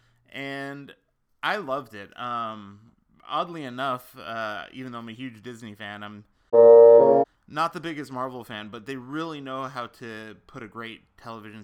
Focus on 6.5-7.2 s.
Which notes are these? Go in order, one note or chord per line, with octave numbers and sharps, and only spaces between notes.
A#2
C#3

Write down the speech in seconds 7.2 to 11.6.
not the biggest Marvel fan, but they really know how to put a great television